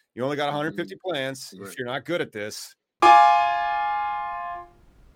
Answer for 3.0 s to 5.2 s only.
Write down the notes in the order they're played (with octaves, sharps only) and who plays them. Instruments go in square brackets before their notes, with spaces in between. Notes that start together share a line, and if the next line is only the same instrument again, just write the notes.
[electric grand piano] F4 G#5 D6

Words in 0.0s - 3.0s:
you only got 150 plants. If you're not good at this,